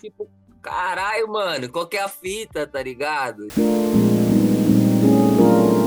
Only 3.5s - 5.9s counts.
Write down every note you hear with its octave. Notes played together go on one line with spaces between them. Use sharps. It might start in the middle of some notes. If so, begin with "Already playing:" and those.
A3 D4 F4 A#4
A#2 F3 G#3 C4
G3 B3 D#4
A#2 G3 C4 D#4
A3 C#4 E4 G#4
F#3 A3 D4 F4 A#4